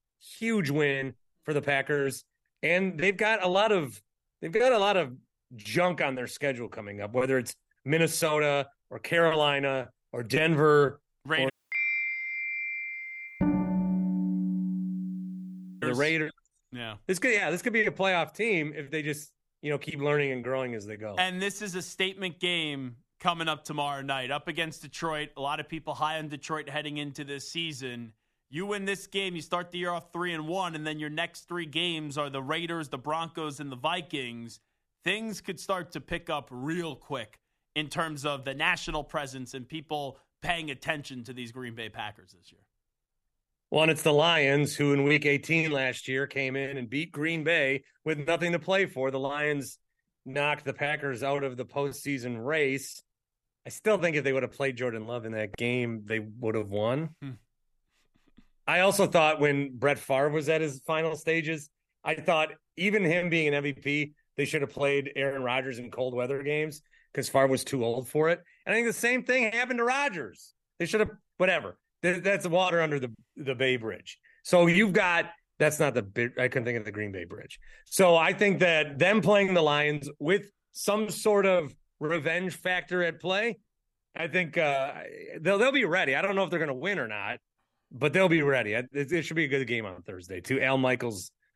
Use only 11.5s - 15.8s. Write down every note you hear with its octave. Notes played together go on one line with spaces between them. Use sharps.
C7 D7
F#3 D4